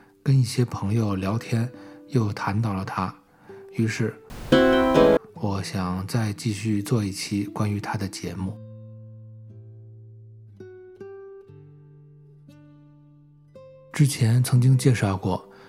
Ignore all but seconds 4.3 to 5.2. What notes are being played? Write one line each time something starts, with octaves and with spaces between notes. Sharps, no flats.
C4 E4 F#4 F#5
G5
E3 G#3 A3 C#4